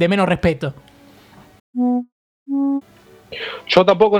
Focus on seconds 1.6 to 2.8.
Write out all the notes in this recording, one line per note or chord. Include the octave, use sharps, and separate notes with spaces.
B3
C#4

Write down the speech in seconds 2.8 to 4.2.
Yo tampoco